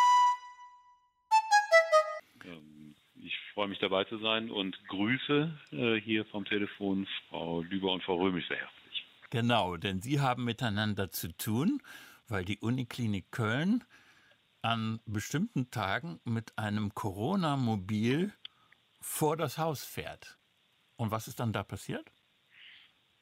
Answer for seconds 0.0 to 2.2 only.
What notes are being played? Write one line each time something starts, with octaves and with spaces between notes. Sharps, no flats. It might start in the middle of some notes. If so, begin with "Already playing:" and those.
Already playing: B5
A5
G#5
E5
D#5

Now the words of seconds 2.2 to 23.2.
Ähm, ich freue mich dabei zu sein und grüße äh, hier vom Telefon Frau Lüber und Frau Römisch sehr herzlich. Genau, denn Sie haben miteinander zu tun, weil die Uniklinik Köln an bestimmten Tagen mit einem Corona-Mobil vor das Haus fährt. Und was ist dann da passiert?